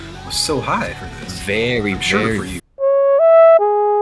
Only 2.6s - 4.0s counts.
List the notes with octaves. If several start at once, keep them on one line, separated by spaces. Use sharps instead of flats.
C#5
E5
G#4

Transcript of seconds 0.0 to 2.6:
was so high for this. very, sure very, for you.